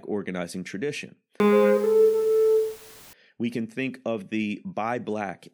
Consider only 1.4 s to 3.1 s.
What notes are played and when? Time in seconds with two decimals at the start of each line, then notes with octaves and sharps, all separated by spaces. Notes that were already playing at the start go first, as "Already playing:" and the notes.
Already playing: G#3
1.52 C5
1.77 G#4
1.83 A4
2.13 A4